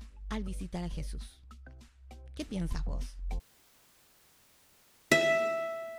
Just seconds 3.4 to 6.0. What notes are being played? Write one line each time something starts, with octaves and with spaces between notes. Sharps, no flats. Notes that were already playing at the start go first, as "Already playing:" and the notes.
E5